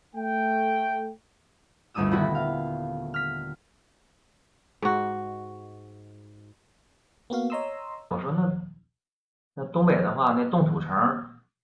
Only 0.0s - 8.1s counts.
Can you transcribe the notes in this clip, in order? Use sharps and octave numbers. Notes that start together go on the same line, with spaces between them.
A3 G5
G1 D2 A3 D4 D#6 E6
D#1 D3 B3 E4 F#4 B6
F5
F6 B6
G#2 F#4
A#3 B3 F#4 F5
C#5 D#5 A#5 C6 D#6 E6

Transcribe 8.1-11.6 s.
我说那那东北的话，那冻土层